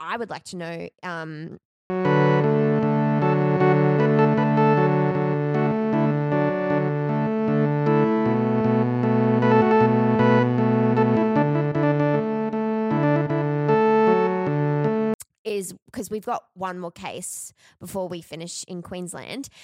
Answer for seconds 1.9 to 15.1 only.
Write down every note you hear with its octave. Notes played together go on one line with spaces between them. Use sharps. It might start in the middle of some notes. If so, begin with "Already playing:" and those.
Already playing: F#3
D3 B4
A3
D3
F#3 A4
D3 F#4
A3 B4
A4
D3 B4
A4
F#3
D3
A3 F#4
D3 E4
F#3 D4
D3
A3
D3
A3 E4
B2
B2
A3
A3 B4
A4
F#4
A4
B2
B2 B4
A3
A3 A4
E4
D3 D4
E4
D3 E4
D4
D4
A3
A3
D3 E4
D4
E4
D3 E4
A3 A4
F#3
D3
A3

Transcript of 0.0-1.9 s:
I would like to know um,